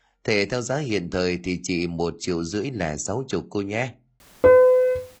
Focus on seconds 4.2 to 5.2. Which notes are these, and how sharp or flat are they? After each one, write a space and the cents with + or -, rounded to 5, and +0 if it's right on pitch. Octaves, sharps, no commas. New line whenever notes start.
B4 +45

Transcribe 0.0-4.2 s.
Thể theo giá hiện thời thì chỉ một triệu rưỡi là sáu chục cô nhé.